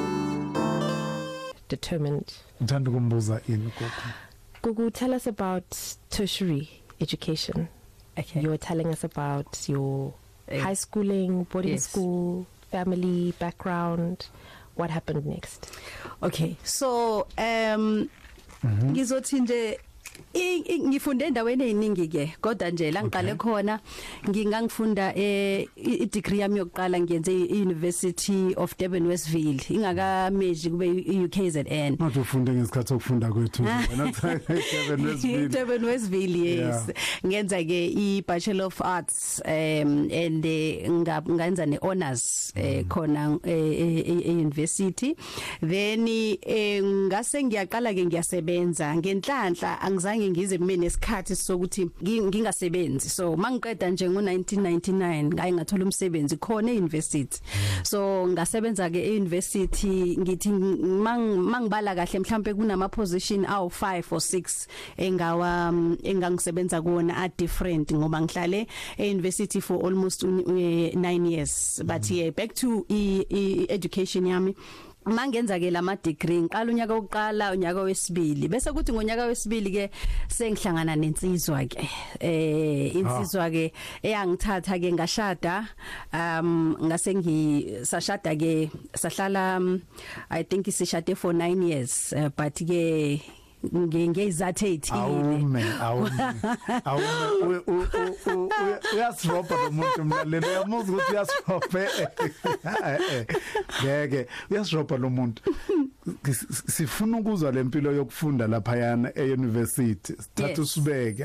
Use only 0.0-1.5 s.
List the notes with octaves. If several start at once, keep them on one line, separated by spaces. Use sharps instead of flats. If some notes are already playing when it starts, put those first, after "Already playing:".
Already playing: D2 D3 G3 D4 A4
F2 D#3 A3 C5
D5
C5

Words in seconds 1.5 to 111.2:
determined. Uthanda kumbuza ini gugu? Gugu, tell us about tertiary education. okay You were telling us about your Eh, high schooling, boarding yes. school, family background. what happened next Okay. So um ngizothi nje i- i- ngifunde endaweni eziningi ke kodwa nje la ngiqale khona ngingangifunda eh i i degree yami yokuqala ngiyenze e University of Durban Westville. Ingakameji kube i UKZN Ngathi ufunde ngesikhathi sokufunda kwethu. Wena Seven Westville. Durban Westville yes. Ngenza ke i Bachelor of Arts um and eh, nga- ngenza ne honors eh khona eh, eh, e university then ngase ngiyaqala ke ngiyasebenza. Ngenhlanhla angizange ngize mina nesikhathi sokuthi ngi- ngingasebenzi. So mangiqeda nje ngo 1999 ngaye ngathola umsebenzi khona euniversity. So ngasebenza ke euniversity ngithi mang mangibala kahle mhlambe kunama position awu 5 or 6 engawa engangisebenza kuona a different ngoba ngihlale euniversity for almost 9 years. But yeah back to i education yami. Mangenza ke lama degree ngiqala unyaka wokuqala unyaka wesibili. Bese kuthi ngonyaka wesibili ke sengihlangana nensizwa ke eh insizwa ke eyangithatha ke ngashada um ngase ngisashada ke sahlala i think sishade for 9 years uh, but ke ngengezathe ethile awume awume. Awume. U- u- u- u- u- uyasirobha lo muntu mlalelo uyamuza ukuthi uyasirobha ngeke. Uyasirobha lo muntu. Sis- sifuna ukuzwa lempilo yokufunda lapha yana euniversity sithatha usibeke.